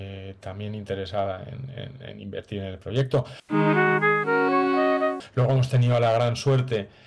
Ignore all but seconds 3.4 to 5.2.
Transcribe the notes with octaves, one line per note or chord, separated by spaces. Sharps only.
D#3 G#3 D#4
D#4
F#4
G#4
C#4 F#4 A#4
C#5
F#5
D#5
D#5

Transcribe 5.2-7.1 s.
Luego hemos tenido la gran suerte